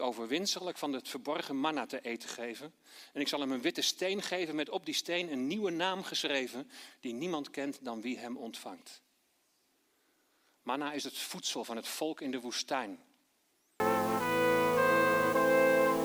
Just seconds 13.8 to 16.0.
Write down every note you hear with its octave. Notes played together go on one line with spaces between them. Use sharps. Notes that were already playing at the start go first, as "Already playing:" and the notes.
Already playing: A2 F3 A3 C4 A4
A2 E3 B3 B4
C5
E3 A3 C4 C5